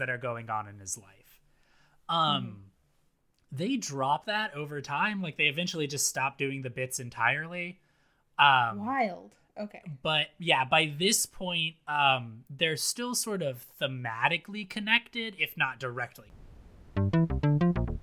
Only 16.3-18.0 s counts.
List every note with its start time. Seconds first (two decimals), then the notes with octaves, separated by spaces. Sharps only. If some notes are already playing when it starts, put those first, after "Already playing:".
16.97 G2
17.13 E3
17.30 C2
17.43 D3
17.61 F3
17.76 A#1
17.88 D#1